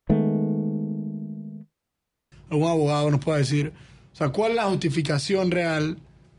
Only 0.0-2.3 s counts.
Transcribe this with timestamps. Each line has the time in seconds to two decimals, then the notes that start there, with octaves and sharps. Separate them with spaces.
0.09 D#3 G#3 A3 B3